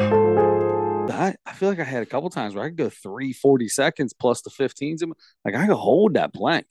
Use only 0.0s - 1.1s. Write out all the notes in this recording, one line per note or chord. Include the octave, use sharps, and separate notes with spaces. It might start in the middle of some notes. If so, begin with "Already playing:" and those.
Already playing: G#2 C5
A4
F3
G#4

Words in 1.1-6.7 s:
I, I feel like I had a couple times where I could go three 40 seconds plus the 15s. and- Like I could hold that plank.